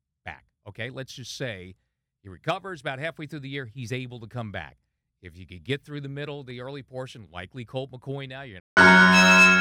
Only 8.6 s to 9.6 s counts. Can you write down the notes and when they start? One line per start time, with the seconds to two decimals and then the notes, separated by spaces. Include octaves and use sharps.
8.77 F#2 A#5 F6 F#6 G#6 C#7
9.13 E6